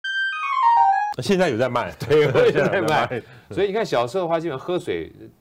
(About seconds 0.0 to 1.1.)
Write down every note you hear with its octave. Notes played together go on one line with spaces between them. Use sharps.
G6
D#6
C#6
C6
A#5
G5
G#5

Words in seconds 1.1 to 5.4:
现在有在卖， 对，现在 在卖。所以你看小时候的话，基本上喝水。